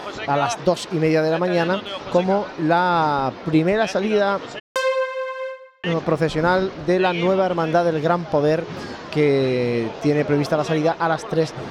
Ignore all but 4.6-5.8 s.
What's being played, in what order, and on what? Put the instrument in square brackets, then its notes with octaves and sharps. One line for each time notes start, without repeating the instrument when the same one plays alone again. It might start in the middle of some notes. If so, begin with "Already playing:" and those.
[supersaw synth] C5